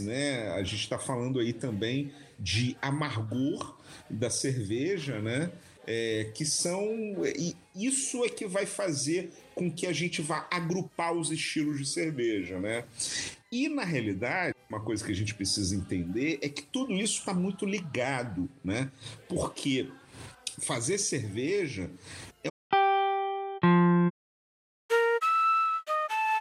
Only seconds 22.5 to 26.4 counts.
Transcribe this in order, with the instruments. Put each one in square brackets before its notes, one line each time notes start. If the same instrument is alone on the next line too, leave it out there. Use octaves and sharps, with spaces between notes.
[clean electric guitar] G4
F3
[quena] A#4
E6
D#5
A5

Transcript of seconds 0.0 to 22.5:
né? A gente está falando aí também de amargor da cerveja, né? É, que são. E isso é que vai fazer com que a gente vá agrupar os estilos de cerveja, né? E na realidade, uma coisa que a gente precisa entender é que tudo isso está muito ligado, né? Porque fazer cerveja é